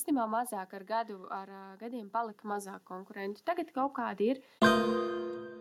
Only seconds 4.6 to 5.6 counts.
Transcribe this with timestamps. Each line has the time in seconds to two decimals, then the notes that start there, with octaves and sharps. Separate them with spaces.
4.62 A3 F4 A#4 B4 D#5 C6 G6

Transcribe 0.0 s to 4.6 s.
Īstenībā mazāk ar gadu, ar uh, gadiem palika mazāk konkurentu. Tagad kaut kādi ir.